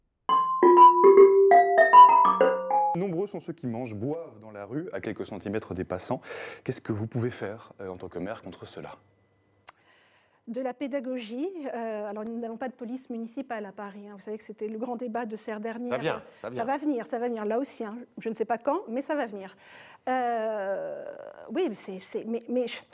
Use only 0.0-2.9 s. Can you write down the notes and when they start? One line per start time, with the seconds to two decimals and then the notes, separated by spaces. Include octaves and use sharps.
0.29 C6
0.63 F4
0.77 B5
1.04 G4
1.17 G4
1.51 F5
1.78 E5
1.93 B5
2.09 A#5
2.25 D6
2.41 C5
2.71 G#5